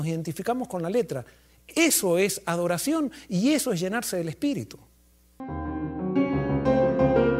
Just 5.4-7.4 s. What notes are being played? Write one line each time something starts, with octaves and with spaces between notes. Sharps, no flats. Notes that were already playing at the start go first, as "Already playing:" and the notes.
Already playing: C4 C5
D#2
D#3
D#3
F#3
C3 C#4 C#5
C#2
C#2
A3 C4 C5
F3
C#2 C4 C5
A#3 A#4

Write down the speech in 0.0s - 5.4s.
identificamos con la letra. Eso es adoración y eso es llenarse del Espíritu.